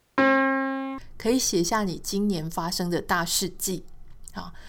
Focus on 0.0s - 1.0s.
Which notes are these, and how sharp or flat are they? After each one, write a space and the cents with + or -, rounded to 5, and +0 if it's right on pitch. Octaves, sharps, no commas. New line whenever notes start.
C4 +45